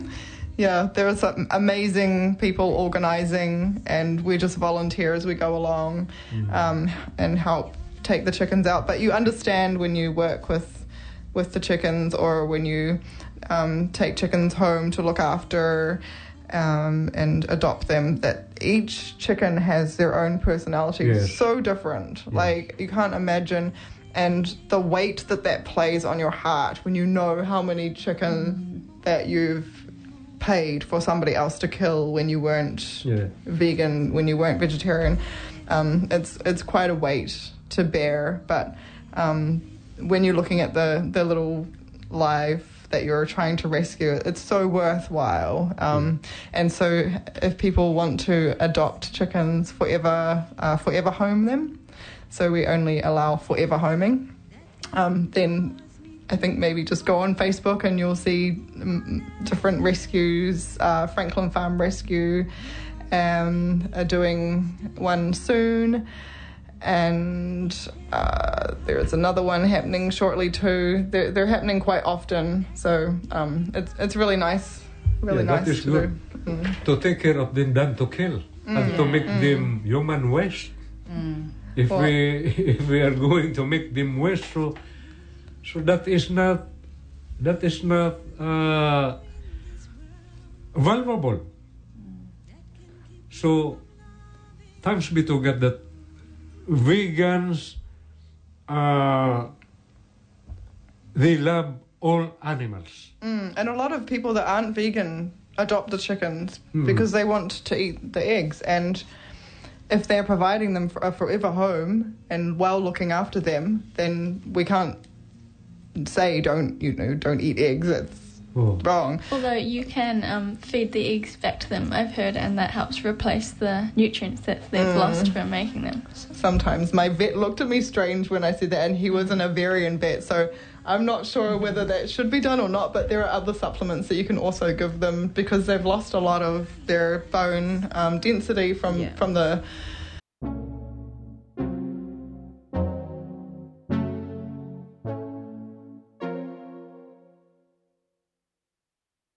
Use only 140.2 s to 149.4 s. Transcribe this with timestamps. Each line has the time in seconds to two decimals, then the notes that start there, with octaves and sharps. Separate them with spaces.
140.41 C2 A#2 A3 C#4
141.57 C2 C3 F#3 C4 F4
142.73 F2 D#3 F#3 C4
143.89 F#2 C#3 F#3 A3
145.05 A2 A3 C#4
146.20 F3 C4 F4 A#4 C#5